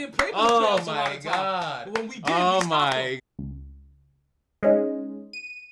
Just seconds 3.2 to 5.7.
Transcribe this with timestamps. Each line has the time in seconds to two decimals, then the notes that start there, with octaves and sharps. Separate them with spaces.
3.39 C#2
4.63 G#3 C#4 D#4
5.33 D#7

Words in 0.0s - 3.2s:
didn't play Oh playoffs a lot my. God. But when we did, Oh stopped my them.